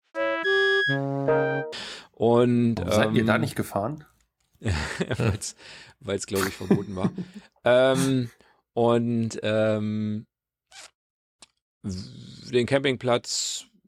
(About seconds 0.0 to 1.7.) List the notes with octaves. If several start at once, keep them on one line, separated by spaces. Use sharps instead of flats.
E4 C#5
G4 G#6
C#3
A#4 D#5 G5